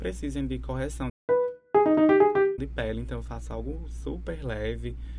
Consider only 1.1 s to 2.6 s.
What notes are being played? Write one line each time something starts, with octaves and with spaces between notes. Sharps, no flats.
B4
G#4
D#4
D#4
G4
G#4
G4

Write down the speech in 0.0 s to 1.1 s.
precisem de correção